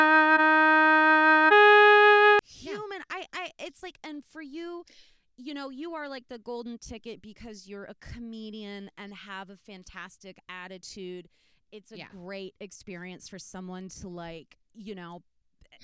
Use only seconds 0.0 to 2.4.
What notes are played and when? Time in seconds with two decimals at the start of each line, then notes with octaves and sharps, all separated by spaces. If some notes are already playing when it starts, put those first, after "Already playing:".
Already playing: D#4
0.38 D#4
1.51 G#4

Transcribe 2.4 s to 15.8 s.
human. I, I, it's like, and for you, you know, you are like the golden ticket because you're a comedian and have a fantastic attitude. It's a Yeah. great experience for someone to like, you know,